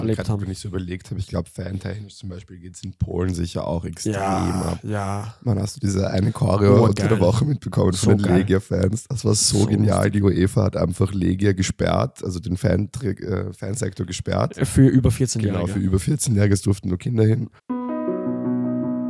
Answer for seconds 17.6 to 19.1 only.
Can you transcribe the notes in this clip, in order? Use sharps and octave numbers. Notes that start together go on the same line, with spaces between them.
B3
D#4
F#3
B2
B2
D#4
B2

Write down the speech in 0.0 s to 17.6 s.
erlebt grad, haben. wenn ich so überlegt habe, ich glaube, fantechnisch zum Beispiel geht es in Polen sicher auch extrem Ja, ab. ja. Man, hast du diese eine Choreo Oh, unter der Woche mitbekommen So von den. Legia-Fans? Das war so, So genial. Die UEFA hat einfach Legia gesperrt, also den Fan äh, Fansektor gesperrt. Für über 14-Jährige. Genau, für über 14-Jährige es durften nur Kinder hin.